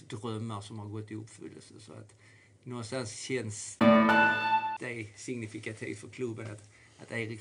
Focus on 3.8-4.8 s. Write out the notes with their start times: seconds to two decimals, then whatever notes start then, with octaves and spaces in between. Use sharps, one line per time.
3.81 A2 D5
4.09 A5 F#6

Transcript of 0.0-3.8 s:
drömmar som har gått i uppfyllelse. Så att någonstans känns